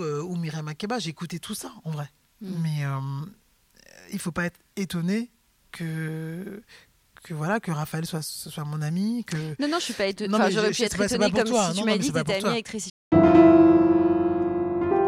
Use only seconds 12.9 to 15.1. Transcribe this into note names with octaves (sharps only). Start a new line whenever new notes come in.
G1 F2 D3 F3 E4
F4
E4
F4
G4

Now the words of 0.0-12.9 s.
ou Mireille Makeba. Écouté tout ça, en vrai. Mais il faut pas être étonné que que voilà que Raphaël soit soit mon ami que Non, non, je suis pas étonnée. Enfin, j'aurais je- pu être étonnée comme toi. si Non, tu mais dit que t'étais amie avec Tracy